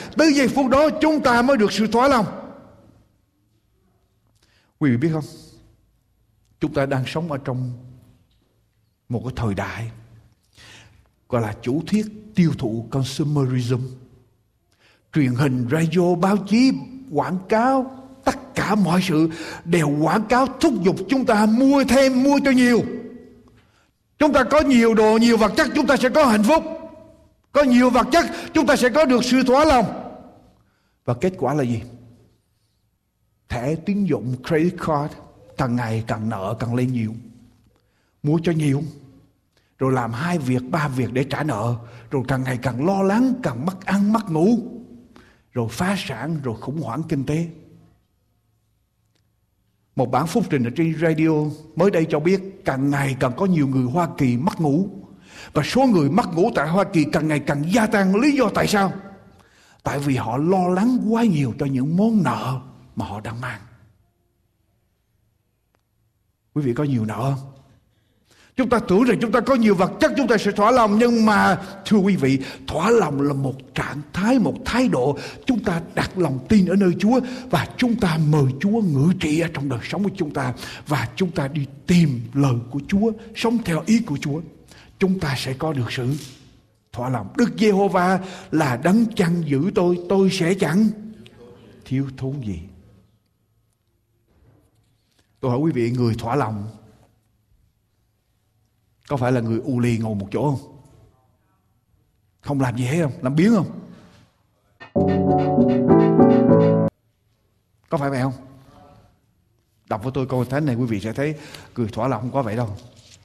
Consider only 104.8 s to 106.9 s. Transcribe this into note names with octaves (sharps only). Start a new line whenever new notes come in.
F#2 D3 G3
D3 F#3 C#4
B2 G3 C#4
E3 A3 E4 G4
B2 A3 C#4 G4
A2 E3 A3 C#4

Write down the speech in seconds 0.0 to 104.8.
Tới giây phút đó chúng ta mới được sự thỏa lòng. Quý vị biết không? Chúng ta đang sống ở trong một cái thời đại gọi là chủ thuyết tiêu thụ consumerism truyền hình, radio, báo chí, quảng cáo, tất cả mọi sự đều quảng cáo thúc giục chúng ta mua thêm, mua cho nhiều. Chúng ta có nhiều đồ, nhiều vật chất chúng ta sẽ có hạnh phúc. Có nhiều vật chất chúng ta sẽ có được sự thỏa lòng. Và kết quả là gì? Thẻ tín dụng credit card càng ngày càng nợ càng lên nhiều. Mua cho nhiều. Rồi làm hai việc, ba việc để trả nợ. Rồi càng ngày càng lo lắng, càng mất ăn, mất ngủ rồi phá sản rồi khủng hoảng kinh tế một bản phúc trình ở trên radio mới đây cho biết càng ngày càng có nhiều người Hoa Kỳ mất ngủ. Và số người mất ngủ tại Hoa Kỳ càng ngày càng gia tăng. Lý do tại sao? Tại vì họ lo lắng quá nhiều cho những món nợ mà họ đang mang. Quý vị có nhiều nợ không? Chúng ta tưởng rằng chúng ta có nhiều vật chất chúng ta sẽ thỏa lòng Nhưng mà thưa quý vị Thỏa lòng là một trạng thái, một thái độ. Chúng ta đặt lòng tin ở nơi Chúa Và chúng ta mời Chúa ngự trị ở trong đời sống của chúng ta Và chúng ta đi tìm lời của Chúa Sống theo ý của Chúa. Chúng ta sẽ có được sự thỏa lòng. Đức Giê-hô-va là đấng chăn giữ tôi Tôi sẽ chẳng thiếu thốn gì. Tôi hỏi quý vị người thỏa lòng có phải là người u lì ngồi một chỗ không? Không làm gì hết không? Làm biến không?